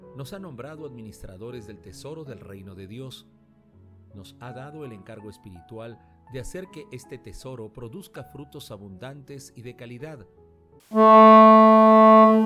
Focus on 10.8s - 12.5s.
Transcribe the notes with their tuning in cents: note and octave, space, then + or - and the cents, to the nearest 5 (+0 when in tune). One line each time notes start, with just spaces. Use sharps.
A3 -5